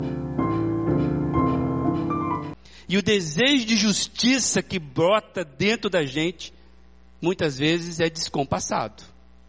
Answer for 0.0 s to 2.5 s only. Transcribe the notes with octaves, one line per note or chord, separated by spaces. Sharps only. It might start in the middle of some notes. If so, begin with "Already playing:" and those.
Already playing: D2 C3 F3
A1 A2 E3 G3 D4 C6
E1 D2 D3 F3 C4
F1 F2 C3 E3 C6
G1 G2 E3
D6
C6
D3 B5